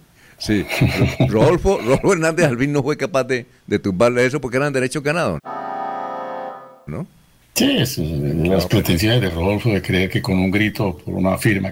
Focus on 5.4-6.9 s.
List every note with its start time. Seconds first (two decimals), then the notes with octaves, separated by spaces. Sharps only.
5.45 C#3 F3 G3 A3 B3 C4